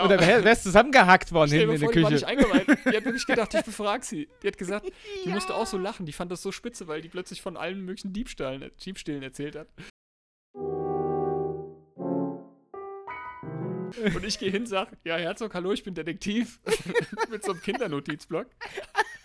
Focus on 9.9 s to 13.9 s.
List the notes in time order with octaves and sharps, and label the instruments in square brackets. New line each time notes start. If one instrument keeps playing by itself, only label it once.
[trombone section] E2 D#3 B3 F#4 G4
C#3 F3 F#3 A3 C4 C#4
[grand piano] G4
A#5 B5 D#6 F#6 B6 C#7
B5
C3 D#3 E3 C4
F3 F#3 G#3 F4 B4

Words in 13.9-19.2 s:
Und ich gehe hin, sag, ja, Herzog, hallo, ich bin Detektiv. Mit so einem Kindernotizblock.